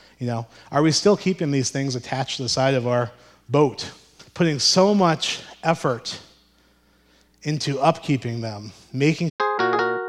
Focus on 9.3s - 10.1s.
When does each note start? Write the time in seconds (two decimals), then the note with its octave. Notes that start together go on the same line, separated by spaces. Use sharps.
9.40 G#4 C5
9.59 A#2 F#4 A#4
9.73 G#4
9.79 F#4 A#4